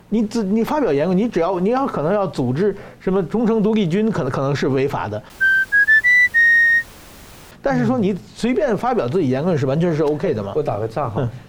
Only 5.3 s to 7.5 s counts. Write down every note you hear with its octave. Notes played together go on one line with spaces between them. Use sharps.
G6
G#6
A6
B6
A#6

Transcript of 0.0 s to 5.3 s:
你只你发表言论，你只要你要可能要组织什么忠诚独立军，可能可能是违法的。